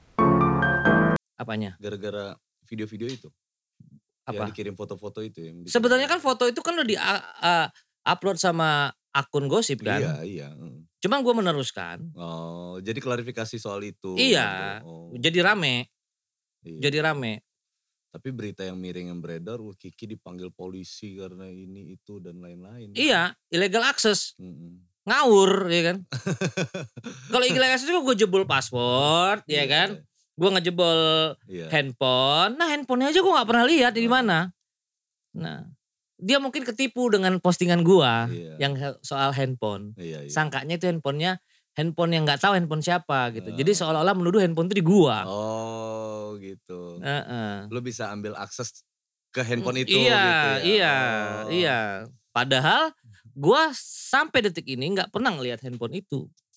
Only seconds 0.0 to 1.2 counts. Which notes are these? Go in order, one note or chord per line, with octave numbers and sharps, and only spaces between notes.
D2 C#3 F3 A3 C#6
D6
G6
G1 G2 E3 A3 G6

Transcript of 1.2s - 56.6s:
Apanya? Gara-gara video-video itu. Apa? Yang dikirim foto-foto itu yang di- Sebenarnya kan foto itu kan udah di a- upload sama akun gosip kan. Iya, iya. mm. Cuman gue meneruskan. Oh, jadi klarifikasi soal itu. Iya. Oh, Jadi rame, iya. jadi rame. Tapi berita yang miring yang beredar, wah Kiki dipanggil polisi karena ini itu dan lain-lain. Iya, illegal access, Mm-mm. ngawur ya kan. Kalau illegal access itu gue jebol password, ya kan. Gue ngejebol Iya. handphone. Nah handphonenya aja gue nggak pernah lihat di mana. Nah, dia mungkin ketipu dengan postingan gua Iya. yang soal handphone. Iya, iya. Sangkanya itu handphonenya handphone yang nggak tahu handphone siapa gitu. Oh. Jadi seolah-olah menuduh handphone itu di gua. Oh, gitu. Heeh. Lu bisa ambil akses ke handphone itu iya, gitu ya. iya, Oh. iya. Padahal gua sampai detik ini nggak pernah ngelihat handphone itu,